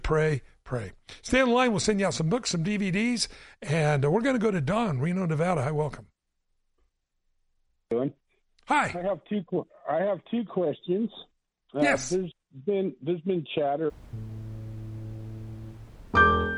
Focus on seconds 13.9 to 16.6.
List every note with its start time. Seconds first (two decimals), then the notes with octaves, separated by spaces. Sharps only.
14.13 A2
16.14 E1 D6 G6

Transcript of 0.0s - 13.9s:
pray, pray. Stay on the line. We'll send you out some books, some DVDs, and we're going to go to Don, Reno, Nevada. Hi, welcome. Hi. I have two. I have two questions. Uh, yes. There's been there's been chatter